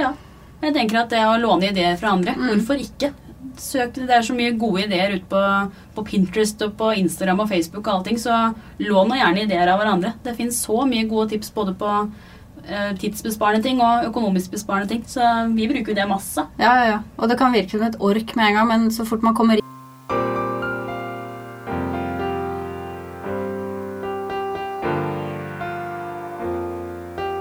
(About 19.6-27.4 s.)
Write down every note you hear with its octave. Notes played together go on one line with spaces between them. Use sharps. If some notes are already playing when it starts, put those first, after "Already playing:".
Already playing: C3 C6
A#2 G3 C4 D6
D6
F6
F5
F2 C3 G3 A#3 G5
F4
G4
G2 G3 C4
G4
G4
G4
G2 D3 F3 A#3
F4
F2 F3 A#3
G4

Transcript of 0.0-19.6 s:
Ja. Jeg tenker at det å låne ideer fra andre, hvorfor ikke? søk Det er så mye gode ideer ute på, på Pinterest og på Instagram og Facebook og allting, så lån nå gjerne ideer av hverandre. Det finnes så mye gode tips både på tidsbesparende ting og økonomisk besparende ting, så vi bruker jo det masse. Ja, ja, ja. Og det kan virke som et ork med en gang, men så fort man kommer